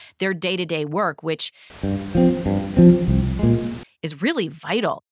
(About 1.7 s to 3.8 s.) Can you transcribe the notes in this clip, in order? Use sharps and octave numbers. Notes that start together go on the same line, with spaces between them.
G2
F3 C4
G2
F3 C4
C2
A#2 G#3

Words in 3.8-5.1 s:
is really vital?